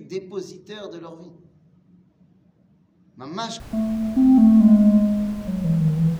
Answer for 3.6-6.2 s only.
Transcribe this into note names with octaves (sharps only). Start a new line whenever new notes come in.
A3
C4
A3
G#3
F#3
E3
D#3
E3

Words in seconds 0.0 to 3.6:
dépositaire de leur vie. Mamash